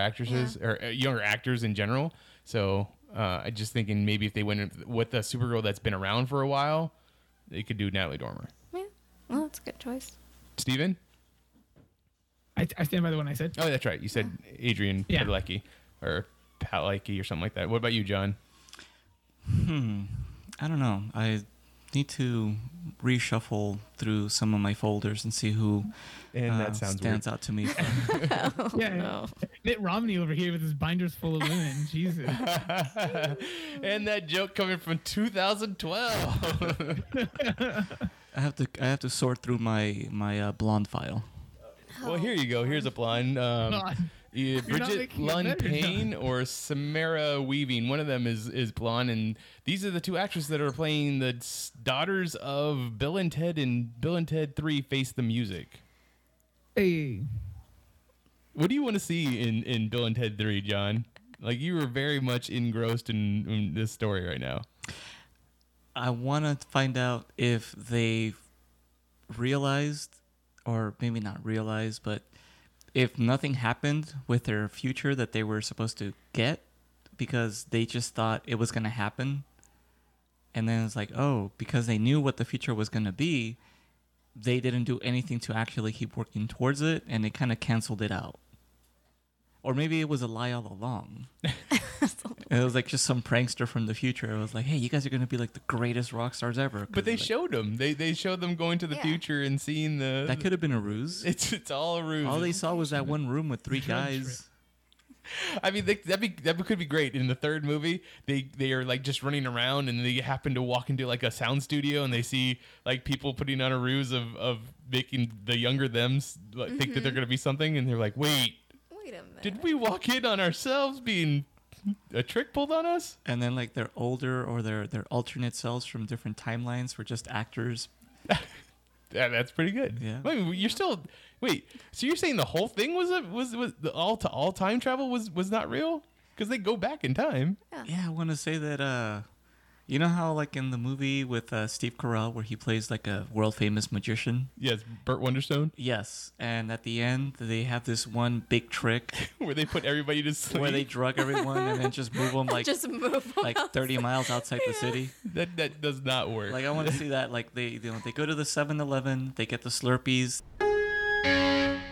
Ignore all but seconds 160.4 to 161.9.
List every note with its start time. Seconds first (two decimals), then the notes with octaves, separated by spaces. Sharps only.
160.61 G#4 G#6
161.25 F#2 C#4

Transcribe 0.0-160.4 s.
actresses or uh, younger actors in general. So uh, I just thinking maybe if they went with the Supergirl that's been around for a while, they could do Natalie Dormer. Yeah. Well, that's a good choice. Steven? I, I stand by the one I said. Oh, that's right. You said Adrian Yeah. Padalecki or Palecki or something like that. What about you, John? Hmm. I don't know. I need to reshuffle through some of my folders and see who And uh, that sounds stands weird. out to me. yeah. no. Mitt Romney over here with his binders full of women. Jesus. And that joke coming from 2012. I have to I have to sort through my my uh, blonde file. Well, here you go. Here's a blonde. Um, God. Yeah, Brigette Lundy-Paine or Samara Weaving. One of them is is blonde, and these are the two actresses that are playing the s- daughters of Bill and Ted in Bill and Ted Three: Face the Music. Hey. What do you want to see in in Bill and Ted Three, John? Like you were very much engrossed in, in this story right now. I want to find out if they realized, or maybe not realize, but if nothing happened with their future that they were supposed to get because they just thought it was going to happen. And then it's like, oh, because they knew what the future was going to be, they didn't do anything to actually keep working towards it and they kind of canceled it out. Or maybe it was a lie all along. And it was like just some prankster from the future. It was like, hey, you guys are gonna be like the greatest rock stars ever. But they like, showed them. They they showed them going to the Yeah. future and seeing the. that could have been a ruse. It's it's all a ruse. All they saw was that one room with three guys. I mean, that'd be that could be great. In the third movie, they they are like just running around and they happen to walk into like a sound studio and they see like people putting on a ruse of of making the younger them's like, think that they're mm-hmm. gonna be something and they're like, wait, Wait a minute. did we walk in on ourselves being a trick pulled on us? And then like their older or their their alternate selves from different timelines were just actors. Yeah, that's pretty good. Yeah. I mean, you're still wait. So you're saying the whole thing was a, was was the all to all time travel was was not real because they go back in time. Yeah, I want to say that. uh You know how like in the movie with uh, Steve Carell where he plays like a world famous magician. Yes, Burt Wonderstone, Yes, and at the end they have this one big trick where they put everybody to sleep. where they drug everyone and then just move them like just move like 30 miles outside the city. that that does not work. Like I want to see that. Like they, you know, they go to the 7-Eleven, they get the Slurpees.